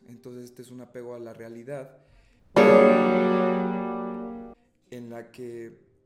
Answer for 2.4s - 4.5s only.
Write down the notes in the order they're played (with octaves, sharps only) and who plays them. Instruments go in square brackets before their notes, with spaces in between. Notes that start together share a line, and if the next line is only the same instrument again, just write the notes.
[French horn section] F#3 [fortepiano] G3 D4 [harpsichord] A#3 [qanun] G4 G#4 C#5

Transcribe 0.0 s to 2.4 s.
Entonces, este es un apego a la realidad